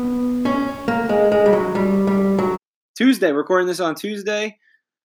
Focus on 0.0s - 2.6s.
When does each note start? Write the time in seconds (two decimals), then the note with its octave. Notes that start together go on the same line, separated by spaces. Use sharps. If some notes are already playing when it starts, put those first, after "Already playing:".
Already playing: B3
0.45 C#4
0.88 A#3
1.09 G#3
1.32 G#3
1.46 G3
1.53 F#3
1.75 G3
2.07 G3
2.39 F#3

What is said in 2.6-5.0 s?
Tuesday. Recording this on Tuesday.